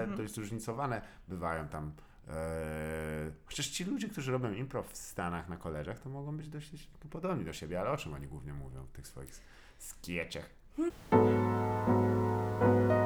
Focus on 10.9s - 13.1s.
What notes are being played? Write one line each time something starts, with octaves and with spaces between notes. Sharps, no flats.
G#2 F#3 B3 A4
G#2 F#3 B3
G#2 F#3 B3 B4
D#5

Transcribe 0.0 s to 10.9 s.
Mhm. dość zróżnicowane bywają tam. E, chociaż ci ludzie, którzy robią improv w Stanach na koleżach, to mogą być dość podobni do siebie, ale o czym oni głównie mówią w tych swoich skieciach?